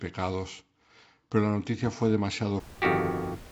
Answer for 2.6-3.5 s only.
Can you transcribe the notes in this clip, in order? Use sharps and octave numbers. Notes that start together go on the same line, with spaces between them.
G1 F2 D#3 F#4 G4